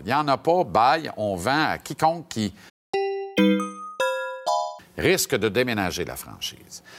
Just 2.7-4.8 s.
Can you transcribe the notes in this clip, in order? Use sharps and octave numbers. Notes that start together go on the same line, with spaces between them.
G4 G5
G3 D#4 B4 C7 D#7 G7
D#6
C5 B5 F6 G#6
D#5 F5 G#5 B5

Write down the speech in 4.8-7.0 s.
risque de déménager la franchise.